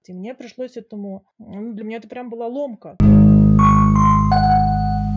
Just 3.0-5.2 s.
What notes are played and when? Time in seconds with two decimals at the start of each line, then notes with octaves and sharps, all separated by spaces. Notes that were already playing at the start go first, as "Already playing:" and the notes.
Already playing: G#1 G#2 D#3 G#3
3.59 C#6
3.95 C6
4.32 F#5